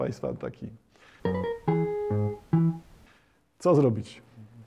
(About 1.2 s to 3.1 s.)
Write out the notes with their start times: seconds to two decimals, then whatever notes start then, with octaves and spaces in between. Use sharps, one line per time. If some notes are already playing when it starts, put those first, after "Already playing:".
1.25 F#2 A#4
1.34 B4
1.44 A#4
1.68 E3 G#4
2.10 G#2
2.53 E3